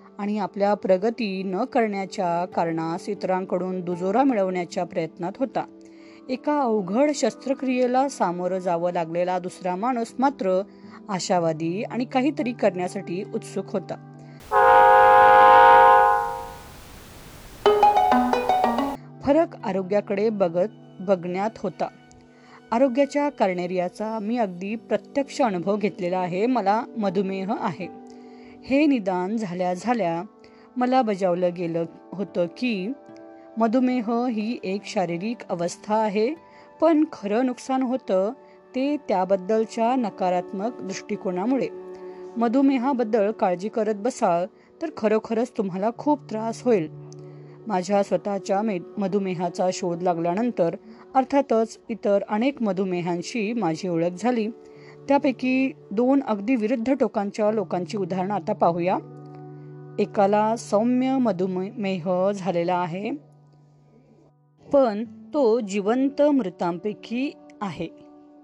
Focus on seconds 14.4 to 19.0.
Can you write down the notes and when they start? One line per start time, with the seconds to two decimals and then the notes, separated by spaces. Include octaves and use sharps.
14.54 G#4 A#4 C5 F#5
17.66 G#4
17.83 G#5
17.97 F#5
18.12 B3
18.33 B4
18.49 F#5
18.64 A#3
18.78 C#4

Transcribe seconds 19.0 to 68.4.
फरक आरोग्याकडे बघत बघण्यात होता. आरोग्याच्या कार्नेरियाचा मी अगदी प्रत्यक्ष अनुभव घेतलेला आहे. मला मधुमेह आहे. हे निदान झाल्या झाल्या मला बजावलं गेलं होतं की मधुमेह ही एक शारीरिक अवस्था आहे. पण खरं नुकसान होतं ते त्याबद्दलच्या नकारात्मक दृष्टिकोनामुळे. मधुमेहाबद्दल काळजी करत बसाल तर खरोखरच तुम्हाला खूप त्रास होईल. माझ्या स्वतःच्या मे मधुमेहाचा शोध लागल्यानंतर अर्थातच इतर अनेक मधुमेहांशी माझी ओळख झाली. त्यापैकी दोन अगदी विरुद्ध टोकांच्या लोकांची उदाहरणं आता पाहूया. एकाला सौम्य मधुमेह झालेला आहे. पण तो जिवंत मृतांपैकी आहे.